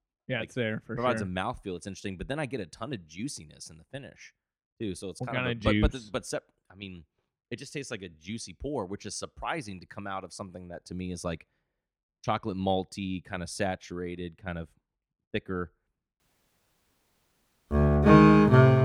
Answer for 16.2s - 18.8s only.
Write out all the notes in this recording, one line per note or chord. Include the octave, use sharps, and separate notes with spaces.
D2
D#3 G#3
A2 C3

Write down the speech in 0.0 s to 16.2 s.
Yeah, Like, it's there for provides sure. a mouthfeel. It's interesting, but then I get a ton of juiciness in the finish too. So it's kind, kind of, of a, but but the, but sep- I mean, it just tastes like a juicy pour, which is surprising to come out of something that to me is like chocolate malty, kind of saturated, kind of thicker